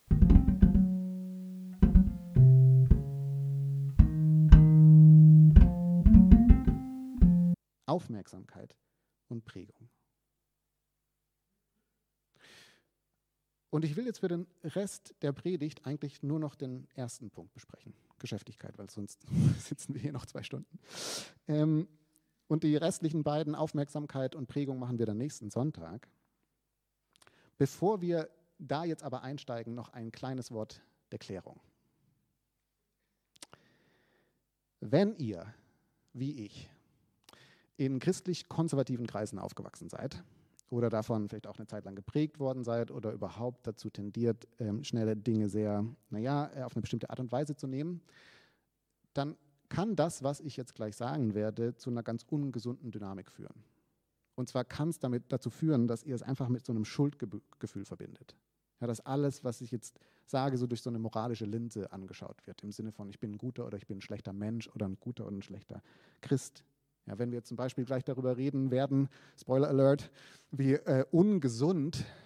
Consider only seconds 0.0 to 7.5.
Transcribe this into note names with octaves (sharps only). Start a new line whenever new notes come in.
D#3
F3
C#4
C4
F#3
F3
F#3
F3
F#3
F3
C3
C#3
D#3
D#3
F#3
F3
A3
F#3
A#3
C4
C4
F3